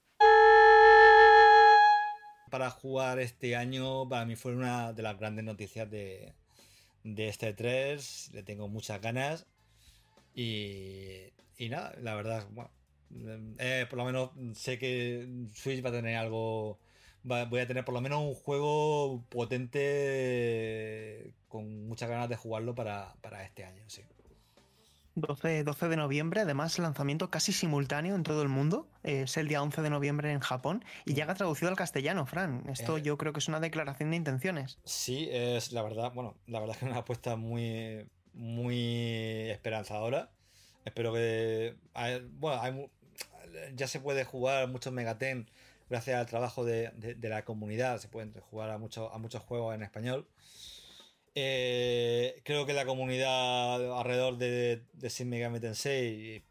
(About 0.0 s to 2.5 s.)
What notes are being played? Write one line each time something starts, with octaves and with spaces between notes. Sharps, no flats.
A4 G#5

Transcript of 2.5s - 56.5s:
para jugar este año para mí fue una de las grandes noticias de, de este 3. Le tengo muchas ganas y, y nada, la verdad, bueno, eh, por lo menos sé que Switch va a tener algo. voy a tener por lo menos un juego potente con muchas ganas de jugarlo para, este año, sí. 12, 12, de noviembre, además lanzamiento casi simultáneo en todo el mundo. Es el día 11 de noviembre en Japón y llega traducido al castellano, Fran. Esto eh. yo creo que es una declaración de intenciones. Sí, es la verdad, bueno, la verdad es que es una apuesta muy, muy esperanzadora. Espero que. Bueno, ya se puede jugar muchos Megaten gracias al trabajo de, la comunidad. Se pueden jugar a, muchos a muchos juegos en español. Eh, creo que la comunidad alrededor de, de Sin Megami Tensei,